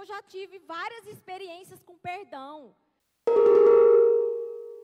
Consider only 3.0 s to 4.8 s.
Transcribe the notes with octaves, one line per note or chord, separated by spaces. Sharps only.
A#4
G#4
G4
G#4
A#4